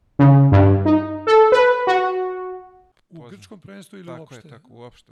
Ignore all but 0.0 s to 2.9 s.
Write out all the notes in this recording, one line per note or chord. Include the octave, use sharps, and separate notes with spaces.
C#3
G2
D#4
A4
B4
F#4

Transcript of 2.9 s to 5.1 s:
U grčkom prvenstvu ili tako uopšte? Tako je, tako, uopšte,